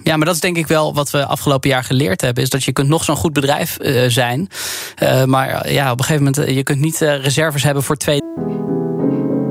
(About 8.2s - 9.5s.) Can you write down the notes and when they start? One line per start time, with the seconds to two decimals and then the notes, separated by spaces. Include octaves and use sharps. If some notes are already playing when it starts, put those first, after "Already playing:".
Already playing: E4
8.36 C3 E3 G#3 B3
8.68 C3 E3 G#3 B3
8.99 C#3 F#3 A3 C4 D#4
9.30 C#3 F#3 A3 C4